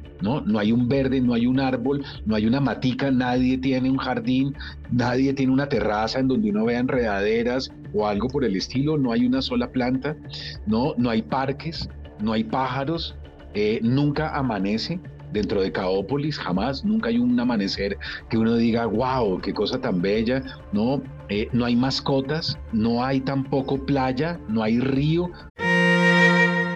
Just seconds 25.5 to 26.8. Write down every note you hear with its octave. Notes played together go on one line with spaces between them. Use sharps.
F3 A#4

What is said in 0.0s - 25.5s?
¿no? No hay un verde, no hay un árbol, no hay una matica, nadie tiene un jardín, nadie tiene una terraza en donde uno vea enredaderas o algo por el estilo, no hay una sola planta, no, no hay parques, no hay pájaros, eh, nunca amanece dentro de Caópolis, jamás, nunca hay un amanecer que uno diga, wow, qué cosa tan bella, no, eh, no hay mascotas, no hay tampoco playa, no hay río,